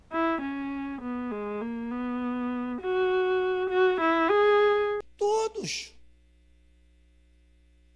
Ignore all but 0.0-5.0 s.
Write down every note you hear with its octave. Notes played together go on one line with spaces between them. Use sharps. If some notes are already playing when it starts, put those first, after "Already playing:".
E4
C#4
B3
G#3
A#3
B3
F#4
F#4
E4
G#4